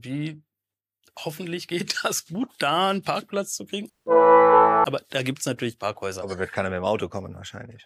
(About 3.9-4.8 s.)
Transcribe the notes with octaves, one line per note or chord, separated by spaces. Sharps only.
A2 E3 A3 B4
A4